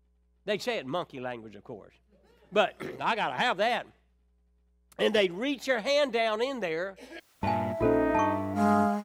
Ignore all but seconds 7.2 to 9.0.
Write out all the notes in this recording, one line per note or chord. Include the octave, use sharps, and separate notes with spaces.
G2 A#2 E5 G#5 A5
A#1 A#2 C#4 D#4 F4 A4 C5
G2 A5 C#6
G#3 F5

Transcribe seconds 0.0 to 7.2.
They'd say it in monkey language, of course, but I got to have that. And they'd reach their hand down in there